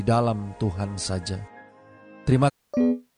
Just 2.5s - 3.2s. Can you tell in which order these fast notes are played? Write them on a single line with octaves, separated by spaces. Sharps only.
D5 B3 G#4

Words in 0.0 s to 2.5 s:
dalam Tuhan saja. Terima